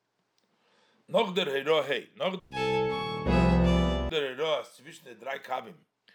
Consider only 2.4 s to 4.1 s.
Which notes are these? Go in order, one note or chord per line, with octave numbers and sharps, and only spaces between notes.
C2 A4 G#5
D#1 C#6
C2 C3 F3 B3 G#4 E5
D5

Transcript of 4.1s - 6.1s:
der Hero the drei.